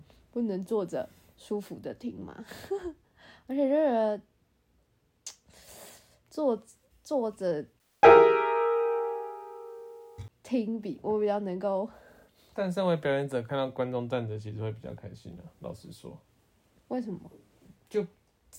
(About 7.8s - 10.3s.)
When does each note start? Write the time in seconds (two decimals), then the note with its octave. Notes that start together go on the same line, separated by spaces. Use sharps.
8.03 G4 G#4 A#4 E5 G5 G#5